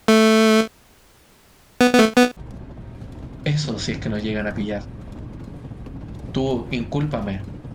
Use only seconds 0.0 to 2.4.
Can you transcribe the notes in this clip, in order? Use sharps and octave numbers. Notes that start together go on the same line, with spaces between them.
A3
B3
B3
A3
B3